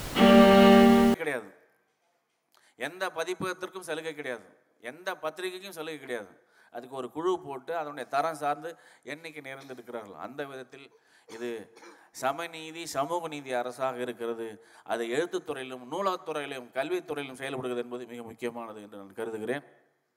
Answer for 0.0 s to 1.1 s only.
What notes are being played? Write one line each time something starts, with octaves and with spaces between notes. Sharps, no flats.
G3 A#3